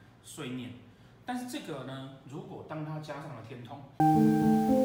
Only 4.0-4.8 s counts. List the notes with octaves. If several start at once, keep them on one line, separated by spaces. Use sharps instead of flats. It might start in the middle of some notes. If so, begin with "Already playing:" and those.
Already playing: D#3 G5
A3
A3
C4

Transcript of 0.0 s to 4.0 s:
碎念，但是这个呢，如果当他加上了天通，